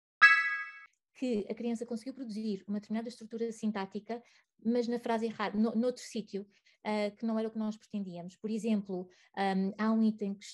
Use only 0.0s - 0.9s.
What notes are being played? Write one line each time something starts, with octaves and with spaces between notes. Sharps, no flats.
D#6 E6 G#6 B6 C#7 E7